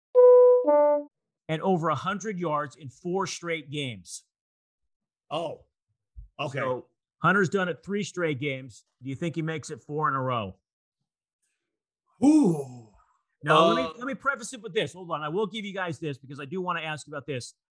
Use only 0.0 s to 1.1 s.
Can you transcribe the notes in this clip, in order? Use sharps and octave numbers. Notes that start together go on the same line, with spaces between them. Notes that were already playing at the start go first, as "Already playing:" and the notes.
B4
D4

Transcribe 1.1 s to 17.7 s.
and over 100 yards in four straight games. Oh, okay. So Hunter's done it three straight games. Do you think he makes it four in a row? Ooh. Now, uh, let, me, uh, let me preface it with this. Hold on. I will give you guys this because I do want to ask about this.